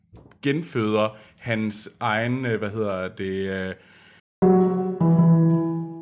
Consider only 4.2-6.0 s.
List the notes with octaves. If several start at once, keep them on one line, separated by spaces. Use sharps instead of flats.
F#3
E3
E3